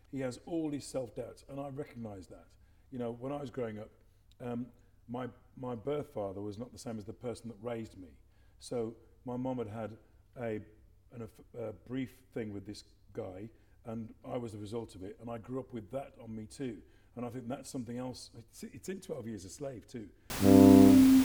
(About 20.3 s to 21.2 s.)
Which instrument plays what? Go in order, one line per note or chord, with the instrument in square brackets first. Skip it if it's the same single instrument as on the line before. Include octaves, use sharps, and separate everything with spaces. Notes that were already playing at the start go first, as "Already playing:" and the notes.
[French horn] G2 [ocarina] C4